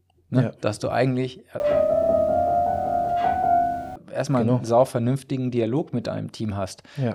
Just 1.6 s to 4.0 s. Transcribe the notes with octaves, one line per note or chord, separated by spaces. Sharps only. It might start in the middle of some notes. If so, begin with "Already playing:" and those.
Already playing: D5
D#5
E5
E5
D#5
F5
F5
F#5
F5
F5
F#5
F5